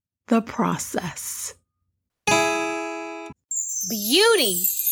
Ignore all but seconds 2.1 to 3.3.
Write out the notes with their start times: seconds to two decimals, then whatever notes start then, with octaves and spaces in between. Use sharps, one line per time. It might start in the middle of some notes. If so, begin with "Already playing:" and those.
2.28 E4 G#4